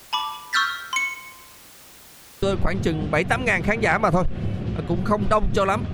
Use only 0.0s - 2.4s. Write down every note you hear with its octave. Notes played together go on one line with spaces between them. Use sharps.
A5 B5 D6
C#6 E6 F6 G6 A6 B6
C6 C#7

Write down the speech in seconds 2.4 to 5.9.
tôi khoảng chừng 7 8 ngàn khán giả mà thôi. Cũng không đông cho lắm.